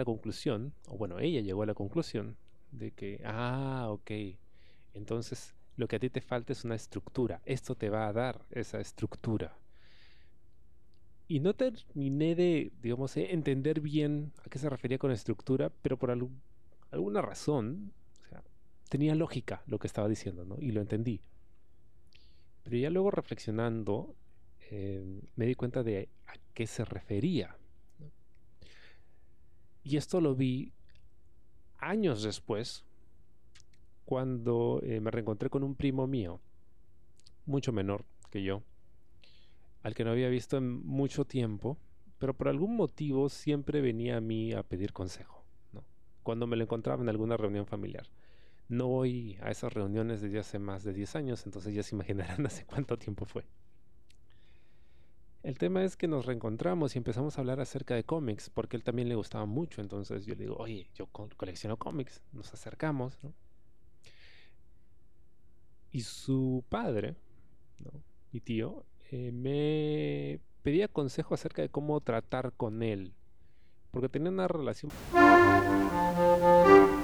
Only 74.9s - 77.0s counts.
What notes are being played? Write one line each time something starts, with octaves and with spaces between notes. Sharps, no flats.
G2 F4
G2
G2
F3
F3
F3
G2 G4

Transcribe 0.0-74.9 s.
conclusión, o bueno, ella llegó a la conclusión de que, ah, ok, entonces lo que a ti te falta es una estructura, esto te va a dar esa estructura. Y no terminé de, digamos, eh, entender bien a qué se refería con estructura, pero por alguna razón, o sea, tenía lógica lo que estaba diciendo, ¿no? Y lo entendí. Pero ya luego reflexionando, eh, me di cuenta de a qué se refería. Y esto lo vi años después, cuando eh, me reencontré con un primo mío, mucho menor que yo, al que no había visto en mucho tiempo, pero por algún motivo siempre venía a mí a pedir consejo, ¿no? cuando me lo encontraba en alguna reunión familiar. No voy a esas reuniones desde hace más de 10 años, entonces ya se imaginarán hace cuánto tiempo fue. El tema es que nos reencontramos y empezamos a hablar acerca de cómics, porque él también le gustaba mucho. Entonces yo le digo, oye, yo colecciono cómics. Nos acercamos, ¿no? Y su padre, mi tío, eh, me pedía consejo acerca de cómo tratar con él. Porque tenía una relación